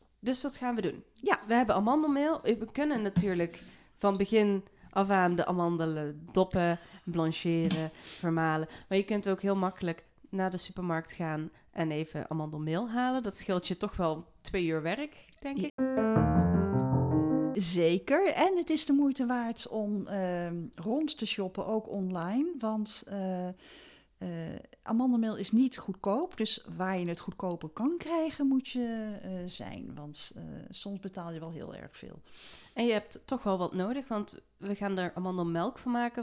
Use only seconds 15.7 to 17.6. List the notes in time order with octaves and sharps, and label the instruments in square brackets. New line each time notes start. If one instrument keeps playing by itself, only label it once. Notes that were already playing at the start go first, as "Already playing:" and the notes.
[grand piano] C4
A3
D#2
F2
G3
C3
F1
D#3
C4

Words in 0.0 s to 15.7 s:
Dus dat gaan we doen. Ja. We hebben amandelmeel. We kunnen natuurlijk van begin af aan de amandelen doppen, blancheren, vermalen. Maar je kunt ook heel makkelijk naar de supermarkt gaan en even amandelmeel halen. Dat scheelt je toch wel twee uur werk, denk ik.